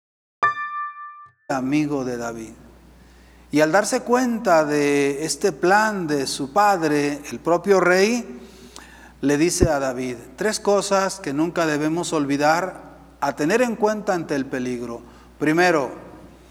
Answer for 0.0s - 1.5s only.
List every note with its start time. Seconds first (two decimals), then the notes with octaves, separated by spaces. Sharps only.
0.43 D6 A6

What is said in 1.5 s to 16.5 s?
amigo de David. Y al darse cuenta de este plan de su padre, el propio rey, le dice a David tres cosas que nunca debemos olvidar a tener en cuenta ante el peligro. Primero,